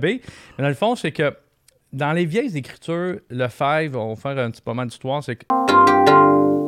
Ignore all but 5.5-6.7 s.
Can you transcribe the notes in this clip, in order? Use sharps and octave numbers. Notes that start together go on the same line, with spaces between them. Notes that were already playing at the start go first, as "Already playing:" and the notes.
Already playing: A#3 C4
G2 F4
G4
D3 F4